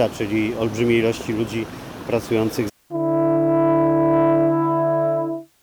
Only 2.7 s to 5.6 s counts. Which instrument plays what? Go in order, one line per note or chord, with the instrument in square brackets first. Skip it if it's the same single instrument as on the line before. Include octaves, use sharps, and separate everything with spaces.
[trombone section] D3 E4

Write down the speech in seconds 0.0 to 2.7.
da, czyli olbrzymiej ilości ludzi pracujących